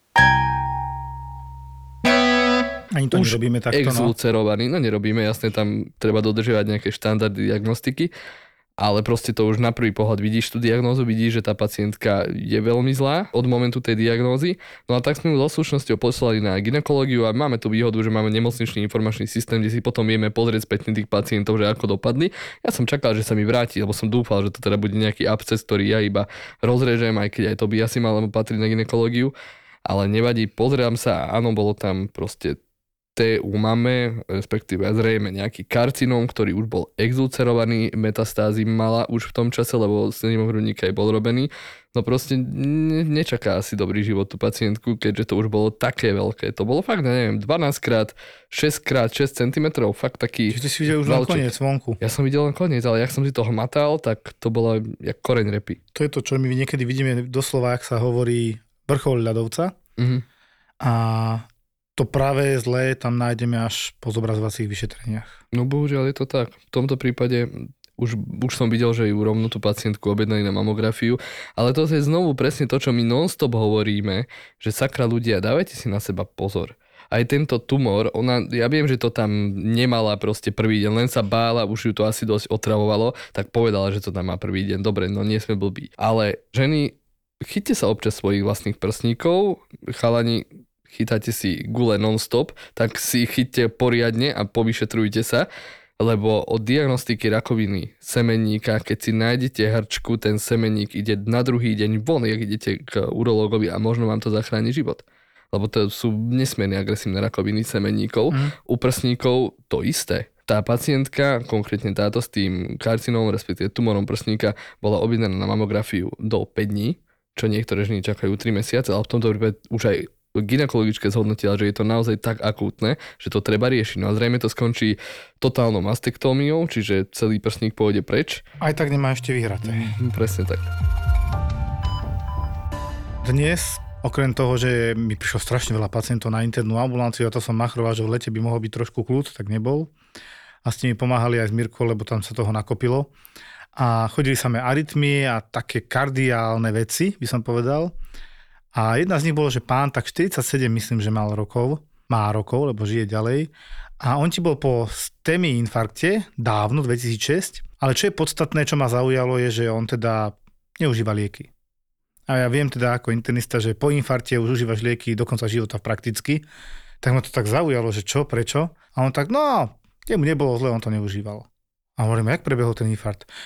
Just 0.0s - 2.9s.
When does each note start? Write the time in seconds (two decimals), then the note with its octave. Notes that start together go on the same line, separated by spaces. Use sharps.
0.16 C2 G5 G#5 A#5
2.05 B3 C#5 E5 G5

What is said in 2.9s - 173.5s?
Ani to už nerobíme takto, no. exulcerovaný, no. no nerobíme, jasne tam treba dodržiavať nejaké štandardy diagnostiky, ale proste to už na prvý pohľad vidíš tú diagnózu, vidíš, že tá pacientka je veľmi zlá od momentu tej diagnózy. No a tak sme ju so slušnosťou poslali na ginekológiu a máme tu výhodu, že máme nemocničný informačný systém, kde si potom vieme pozrieť spätne tých pacientov, že ako dopadli. Ja som čakal, že sa mi vráti, lebo som dúfal, že to teda bude nejaký absces, ktorý ja iba rozrežem, aj keď aj to by asi malo patriť na ginekológiu ale nevadí, pozriem sa a áno, bolo tam proste T u mame, respektíve zrejme nejaký karcinóm, ktorý už bol exulcerovaný, metastázy mala už v tom čase, lebo snevom hrudníka aj bol robený. No proste ne, nečaká asi dobrý život tú pacientku, keďže to už bolo také veľké. To bolo fakt, neviem, 12 krát 6 krát 6 cm, fakt taký... Čiže ty si videl už len koniec vonku. Ja som videl len koniec, ale jak som si to hmatal, tak to bolo jak koreň repy. To je to, čo my niekedy vidíme doslova, ak sa hovorí vrchol ľadovca. Mhm. A to práve zlé tam nájdeme až po zobrazovacích vyšetreniach. No bohužiaľ je to tak. V tomto prípade už, už som videl, že ju rovnú tú pacientku objednali na mamografiu, ale to je znovu presne to, čo my non-stop hovoríme, že sakra ľudia, dávajte si na seba pozor. Aj tento tumor, ona, ja viem, že to tam nemala proste prvý deň, len sa bála, už ju to asi dosť otravovalo, tak povedala, že to tam má prvý deň. Dobre, no nie sme blbí. Ale ženy chyťte sa občas svojich vlastných prsníkov, chalani, chytáte si gule non-stop, tak si chyťte poriadne a povyšetrujte sa, lebo od diagnostiky rakoviny semenníka, keď si nájdete hrčku, ten semenník ide na druhý deň von, jak idete k urológovi a možno vám to zachráni život. Lebo to sú nesmierne agresívne rakoviny semenníkov. Mm. U prsníkov to isté. Tá pacientka, konkrétne táto s tým karcinom, respektíve tumorom prsníka, bola objednaná na mamografiu do 5 dní čo niektoré ženy čakajú 3 mesiace, ale v tomto prípade už aj ginekologičke zhodnotila, že je to naozaj tak akútne, že to treba riešiť. No a zrejme to skončí totálnou mastektómiou, čiže celý prsník pôjde preč. Aj tak nemá ešte vyhraté. Mm, presne tak. Dnes Okrem toho, že mi prišlo strašne veľa pacientov na internú ambulanciu a to som machroval, že v lete by mohol byť trošku kľud, tak nebol. A s nimi pomáhali aj s Mirkou, lebo tam sa toho nakopilo a chodili samé arytmie a také kardiálne veci, by som povedal. A jedna z nich bolo, že pán tak 47, myslím, že mal rokov, má rokov, lebo žije ďalej. A on ti bol po STEMI infarkte dávno, 2006, ale čo je podstatné, čo ma zaujalo, je, že on teda neužíva lieky. A ja viem teda ako internista, že po infarte už užívaš lieky do konca života prakticky. Tak ma to tak zaujalo, že čo, prečo? A on tak, no, jemu nebolo zle, on to neužíval. A hovorím, jak prebehol ten infarkt?